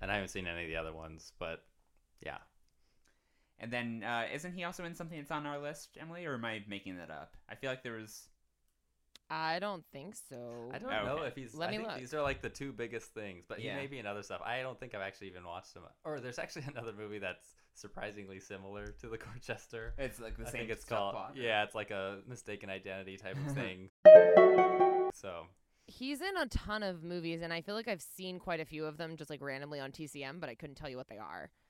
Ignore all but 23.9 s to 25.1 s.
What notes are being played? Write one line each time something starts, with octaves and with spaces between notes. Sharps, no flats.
D#5
A4 C5
F#4 E5
F#4 F#5
F#4 G5